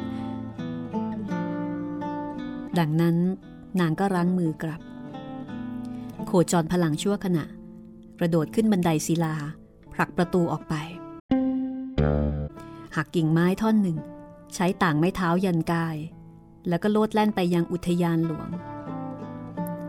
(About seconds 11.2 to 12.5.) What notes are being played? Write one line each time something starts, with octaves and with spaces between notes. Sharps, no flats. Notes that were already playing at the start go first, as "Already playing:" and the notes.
C4
D2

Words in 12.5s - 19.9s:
หักกิ่งไม้ท่อนหนึ่งใช้ต่างไม้เท้ายันกายแล้วก็โลดแล่นไปยังอุทยานหลวง